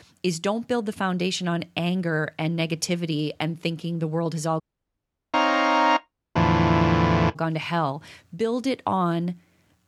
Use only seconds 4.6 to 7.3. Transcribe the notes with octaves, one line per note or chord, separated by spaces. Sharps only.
C4 D#4 C#5 F5 A#5
E2 A2 D3 E3 F3